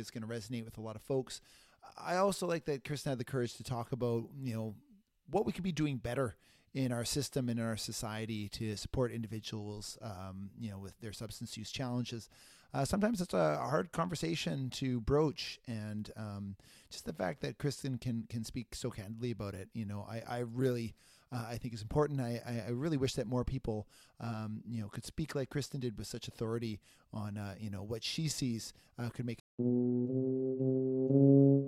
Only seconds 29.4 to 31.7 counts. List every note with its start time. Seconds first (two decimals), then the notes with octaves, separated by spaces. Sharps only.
29.59 B2
30.09 C3
30.60 C3
31.10 C#3